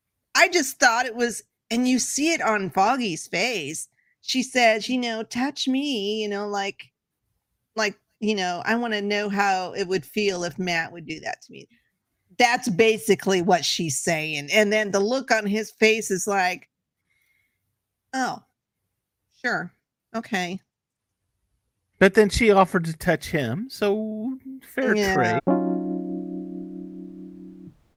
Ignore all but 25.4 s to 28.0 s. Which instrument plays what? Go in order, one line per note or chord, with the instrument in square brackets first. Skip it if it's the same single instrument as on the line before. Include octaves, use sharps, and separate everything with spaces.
[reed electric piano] F#3 C#4 D#4 F4